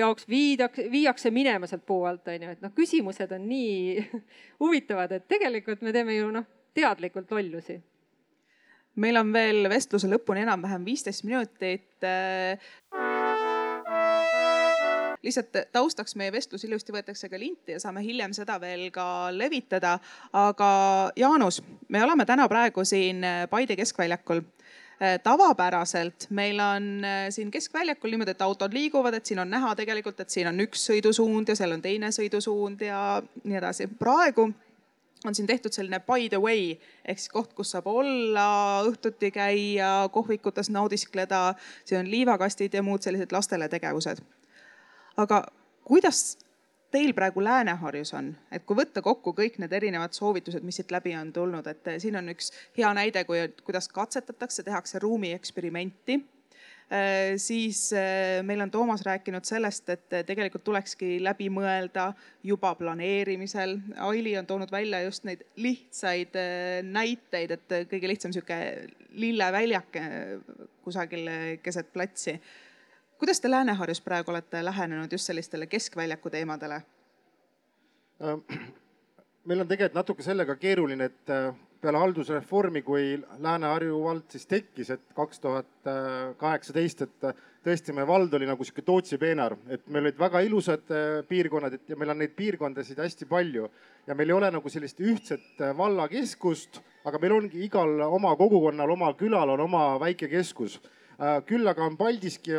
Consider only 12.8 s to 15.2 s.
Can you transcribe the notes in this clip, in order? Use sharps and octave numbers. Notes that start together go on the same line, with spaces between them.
B3 D4 F#4 A4
B3 E4
A3 E4 E5
B3 E4
B3 D4 F#4